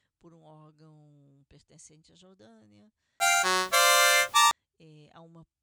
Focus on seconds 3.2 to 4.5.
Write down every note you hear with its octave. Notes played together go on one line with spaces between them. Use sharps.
F5 G5
F#3
C5 D5 F5
A5 A#5 D6